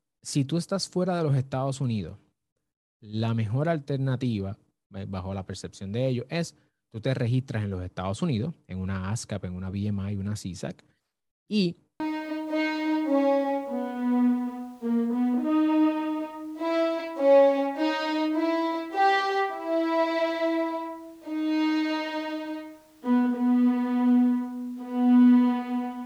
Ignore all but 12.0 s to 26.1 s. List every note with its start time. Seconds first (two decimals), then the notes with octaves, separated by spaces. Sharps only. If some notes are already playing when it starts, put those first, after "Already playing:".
Already playing: D#4
12.50 D#4
13.08 C#4
13.68 B3
14.84 A#3
15.14 B3
15.43 D#4
16.60 E4
17.19 C#4
17.77 D#4
18.36 E4
18.94 G4
19.52 E4
21.29 D#4
23.04 B3
23.34 B3
24.80 B3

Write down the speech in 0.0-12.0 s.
si tú estás fuera de los Estados Unidos, la mejor alternativa, eh, bajo la percepción de ellos, es Tú te registras en los Estados Unidos, en una ASCAP, en una BMI, una CISAC, y